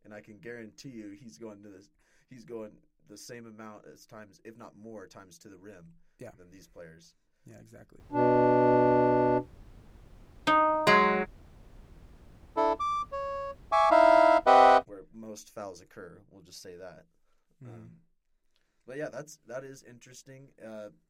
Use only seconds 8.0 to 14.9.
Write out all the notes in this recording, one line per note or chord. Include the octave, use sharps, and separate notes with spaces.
B2 D4
D#4
F#3 G#3
D4 E4 A4
D6
C#5
E5 G#5 C#6 D6
D#4 E4 E5 F5
C4 G4 B4 D#5 E5 F#5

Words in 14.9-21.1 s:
where most fouls occur. We'll just say that. Mhm. Um, but yeah, that's that is interesting. Uh,